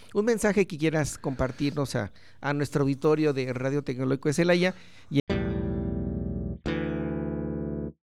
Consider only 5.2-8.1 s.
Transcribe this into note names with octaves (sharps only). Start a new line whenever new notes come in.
B1 E2 A2 G3
D2 E3